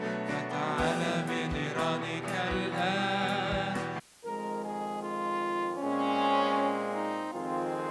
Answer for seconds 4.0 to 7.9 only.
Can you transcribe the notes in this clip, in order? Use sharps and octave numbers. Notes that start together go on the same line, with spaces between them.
F2 D#3 G#3 A#4
G#4
F4
A#2 G#3 C4 C#4
D#4
F2 D#3 G#3 C4 F4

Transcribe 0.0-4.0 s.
فتعال بنيرانك الآن.